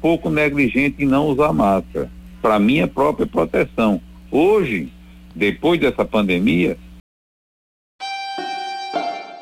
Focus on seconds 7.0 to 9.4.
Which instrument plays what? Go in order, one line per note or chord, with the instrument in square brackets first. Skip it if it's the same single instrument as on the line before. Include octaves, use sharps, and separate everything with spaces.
[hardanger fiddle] G5
[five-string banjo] F#4
A4 F5